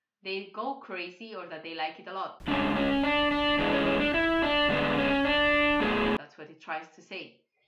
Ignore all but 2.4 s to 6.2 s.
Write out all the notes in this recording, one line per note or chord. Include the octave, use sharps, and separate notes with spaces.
C#3 G#3 C#4 D4
C#4
D4
D4
E3 G#3 B3 D4
C#4
C#4
D4
E4
D4
D3 G#3 B3 D4
C#4
D4
A2 F#3 B3 G#4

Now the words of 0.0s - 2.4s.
They go crazy or that they like it a lot.